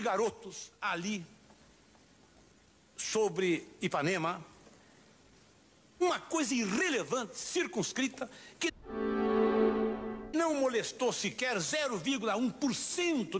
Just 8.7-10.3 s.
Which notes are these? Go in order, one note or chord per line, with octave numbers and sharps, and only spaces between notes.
A3 B3 C#4 F#4 G4 A4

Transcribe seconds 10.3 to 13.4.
não molestou sequer 0,1%